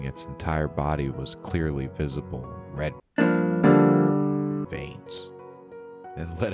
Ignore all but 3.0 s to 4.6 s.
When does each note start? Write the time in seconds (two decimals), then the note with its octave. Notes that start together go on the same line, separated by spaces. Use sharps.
3.18 G2 F3 A#3 D4
3.63 D3 F3 G3 A#3 D4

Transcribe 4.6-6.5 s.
veins. It let